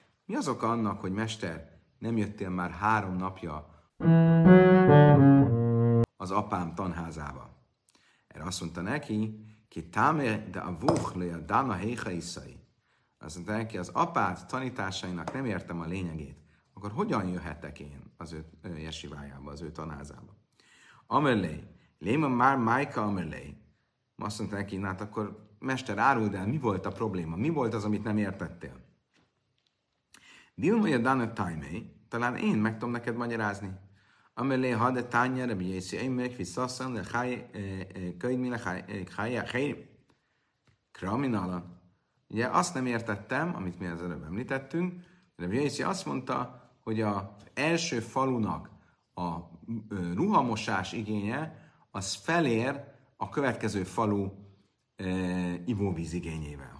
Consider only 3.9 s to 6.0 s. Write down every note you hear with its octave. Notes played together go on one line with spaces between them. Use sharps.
E3
F#3
D3
C#3
A#2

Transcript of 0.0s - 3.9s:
mi az oka annak, hogy mester, nem jöttél már három napja